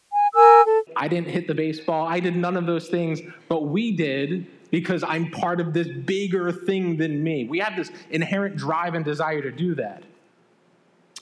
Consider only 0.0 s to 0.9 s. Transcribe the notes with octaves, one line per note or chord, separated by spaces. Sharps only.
G#5
A#4 G#5 E6
A4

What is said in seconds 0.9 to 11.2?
I didn't hit the baseball. I did none of those things, but we did because I'm part of this bigger thing than me. We have this inherent drive and desire to do that.